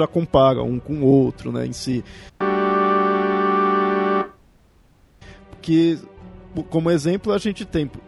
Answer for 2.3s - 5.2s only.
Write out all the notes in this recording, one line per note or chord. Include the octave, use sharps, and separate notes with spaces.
G3 A3 D4 F#4 G4